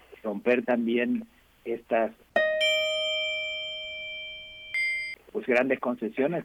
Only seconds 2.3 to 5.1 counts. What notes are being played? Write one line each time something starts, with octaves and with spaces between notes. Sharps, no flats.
D#5
D7 G7
C7